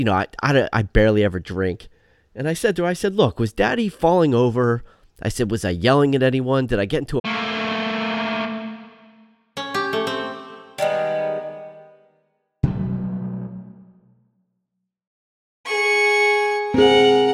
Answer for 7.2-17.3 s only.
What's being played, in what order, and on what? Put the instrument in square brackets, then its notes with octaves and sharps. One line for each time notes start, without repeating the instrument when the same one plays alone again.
[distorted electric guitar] A3 A#3
[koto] C#4
G4
A3
C4
[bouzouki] D#3 G3 G#3 B3
[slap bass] B2 F#3 G3 A3
[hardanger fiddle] G#4 C#6
[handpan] C4 G#4 [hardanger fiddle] A#4 F#5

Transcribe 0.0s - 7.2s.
know I I, I barely ever drink, And I said to her, I said, look, was daddy falling over? I said, was I yelling at anyone? Did I get into